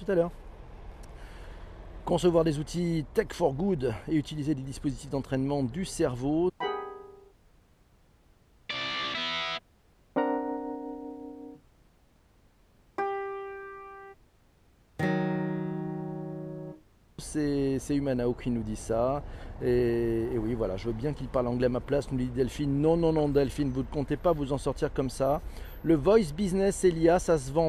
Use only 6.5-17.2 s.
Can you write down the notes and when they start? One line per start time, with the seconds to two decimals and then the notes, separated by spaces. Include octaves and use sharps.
6.60 G4 G#4 A#4 F#5 G5 B5
8.71 C2 D5
9.15 B3 E4
10.16 C4 D4 A#4 F#5 A#5
12.98 G4
14.99 D#3 F#3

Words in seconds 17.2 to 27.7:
c'est Humanao qui nous dit ça. Et, oui, voilà, je veux bien qu'il parle anglais à ma place, nous dit Delphine. Non, non, non, Delphine, vous ne comptez pas vous en sortir comme ça. Le voice business Elia, ça se vend